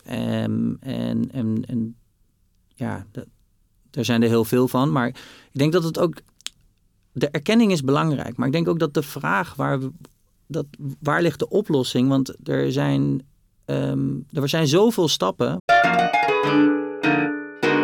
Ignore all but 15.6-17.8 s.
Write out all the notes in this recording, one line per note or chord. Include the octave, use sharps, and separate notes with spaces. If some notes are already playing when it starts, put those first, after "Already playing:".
D5 F5
F#2 F3 A#3 F5
F5
D#5 F#5
F5 G#5
A#4
G#4 B4
D3 G#3 D4
D3 F3 A#3 D#4
D3 G#3 B3 D#4 F#4 A#4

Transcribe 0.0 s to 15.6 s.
Ehm, en, en, en ja, er zijn er heel veel van. Maar ik denk dat het ook. De erkenning is belangrijk. Maar ik denk ook dat de vraag waar, dat, waar ligt de oplossing? Want er zijn, ehm, er zijn zoveel stappen.